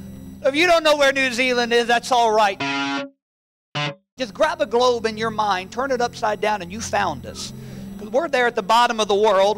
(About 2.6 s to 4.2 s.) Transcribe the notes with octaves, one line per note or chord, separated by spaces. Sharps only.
C#3
D3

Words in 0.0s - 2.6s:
if you don't know where New Zealand is, that's all right.